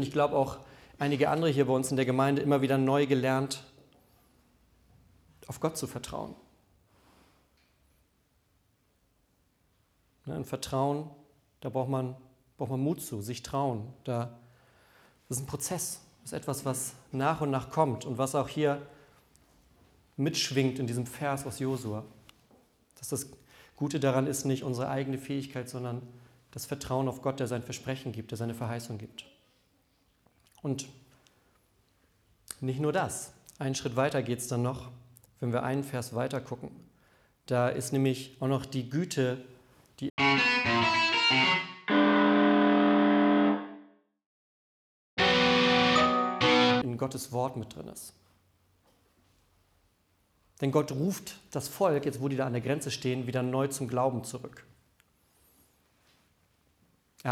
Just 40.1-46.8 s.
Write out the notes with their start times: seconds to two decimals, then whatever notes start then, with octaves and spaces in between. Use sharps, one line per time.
40.19 C#3
40.38 B3
40.66 A#2
40.83 E4
40.95 E4
41.14 A#4
41.31 C3
41.43 F#3
41.90 G#3 D4
45.19 D2 E3 F#3 B3 F#4 G4
45.96 D#5 D#6
46.41 B2 B3 D#4 C#6